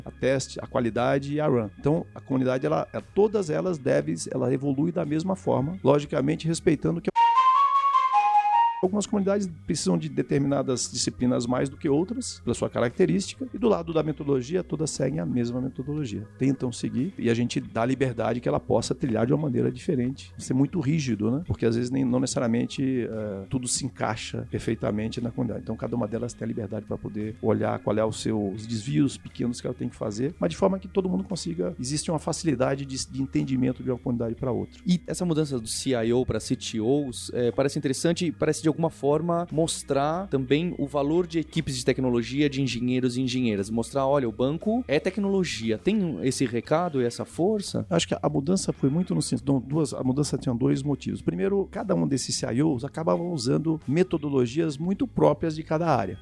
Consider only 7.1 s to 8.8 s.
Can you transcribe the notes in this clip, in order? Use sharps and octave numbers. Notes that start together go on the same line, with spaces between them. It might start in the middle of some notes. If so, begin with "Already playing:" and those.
A#5
C6
C#6
C#6
C6
G#5
G#5
A#5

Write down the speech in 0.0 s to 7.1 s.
a teste, a qualidade e a run. Então, a comunidade, ela, todas elas devem, ela evolui da mesma forma, logicamente respeitando que